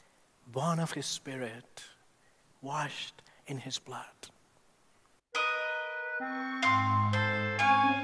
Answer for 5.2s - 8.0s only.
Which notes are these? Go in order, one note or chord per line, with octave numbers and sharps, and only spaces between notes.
A#4 B4 D#5
C4 C#6
G#2 F5 C6 F#6
A4 C5
C4 C#4 F5 G#5 C#6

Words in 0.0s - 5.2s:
born of His Spirit, washed in His blood.